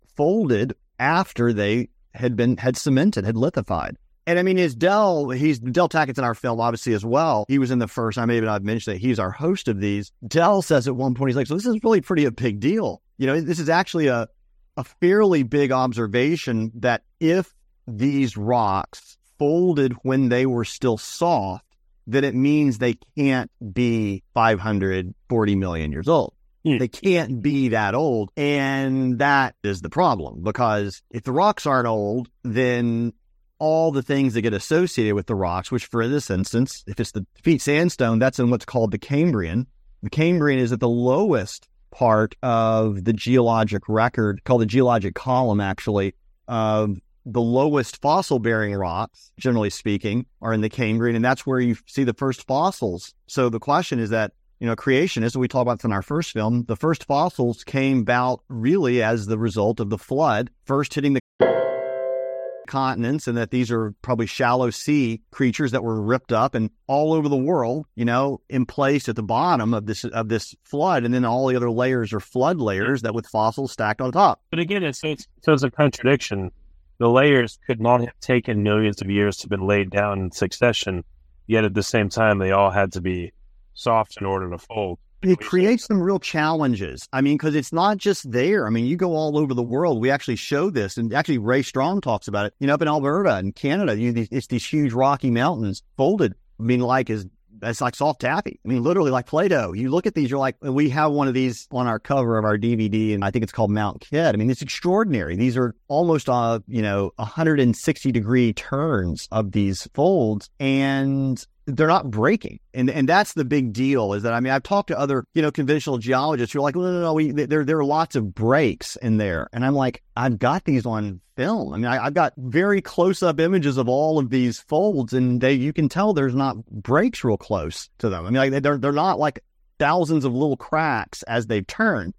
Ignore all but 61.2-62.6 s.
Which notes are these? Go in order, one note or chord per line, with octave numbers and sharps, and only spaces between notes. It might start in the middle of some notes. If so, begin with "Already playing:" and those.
G4 A#4 C5 C#5 E5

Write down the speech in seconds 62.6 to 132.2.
continents, and that these are probably shallow sea creatures that were ripped up and all over the world, you know, in place at the bottom of this of this flood, and then all the other layers are flood layers that with fossils stacked on top. But again, it's, it's so it's a contradiction. The layers could not have taken millions of years to been laid down in succession, yet at the same time they all had to be soft in order to fold it creates some real challenges. I mean, because it's not just there. I mean, you go all over the world. We actually show this, and actually Ray Strom talks about it. You know, up in Alberta and Canada, you know, it's these huge rocky mountains folded. I mean, like is it's like soft taffy. I mean, literally like Play-Doh. You look at these, you're like, we have one of these on our cover of our DVD, and I think it's called Mount Kidd. I mean, it's extraordinary. These are almost, uh, you know, 160 degree turns of these folds, and they're not breaking. And and that's the big deal is that I mean I've talked to other, you know, conventional geologists who are like, no, no, no, we, there there are lots of breaks in there. And I'm like, I've got these on film. I mean, I, have got very close up images of all of these folds, and they you can tell there's not breaks real close to them. I mean, like they're they're not like thousands of little cracks as they turn.